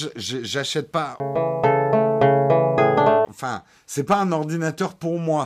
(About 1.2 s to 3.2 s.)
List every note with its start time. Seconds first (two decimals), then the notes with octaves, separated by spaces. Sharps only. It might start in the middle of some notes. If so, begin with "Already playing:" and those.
Already playing: C#3 A3
1.35 E3
1.63 C#3 A4
1.93 A3
2.21 C#3
2.50 E3
2.78 A2 G#4
2.97 D4
3.06 A3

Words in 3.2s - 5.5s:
Enfin, c'est pas un ordinateur pour moi.